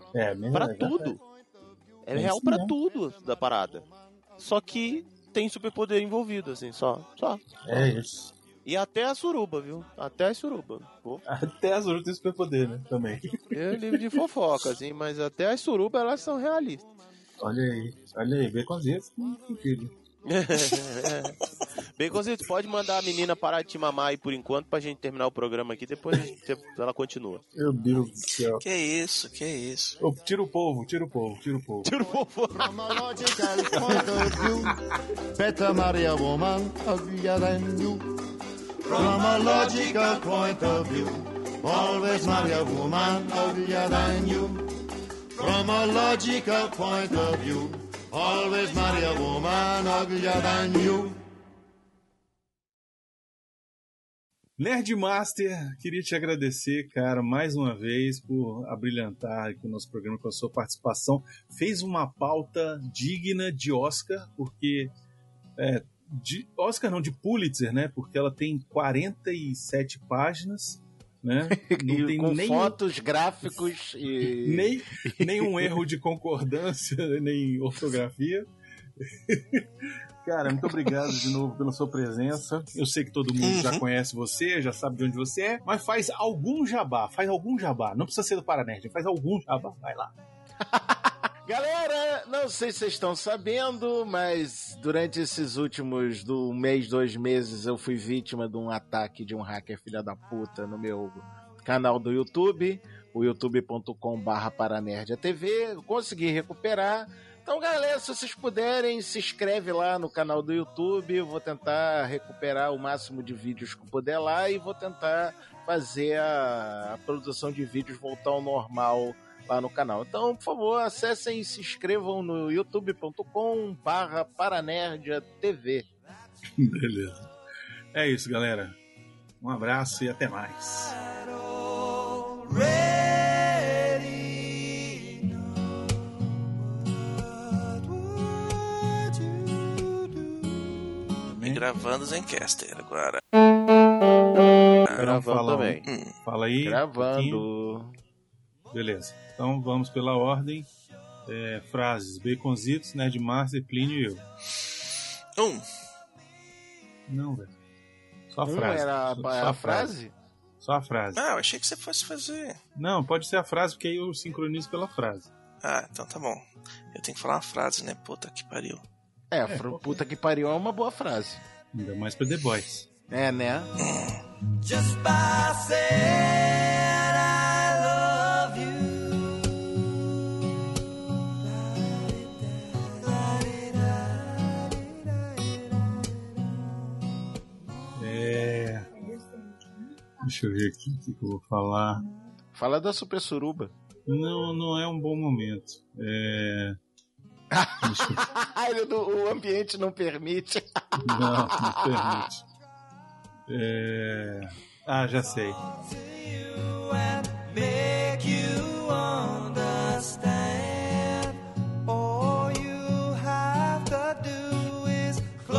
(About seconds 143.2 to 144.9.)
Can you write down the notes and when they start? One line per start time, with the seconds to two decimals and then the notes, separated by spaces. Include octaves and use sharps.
143.33 A3
143.68 A3
144.01 G3
144.36 G3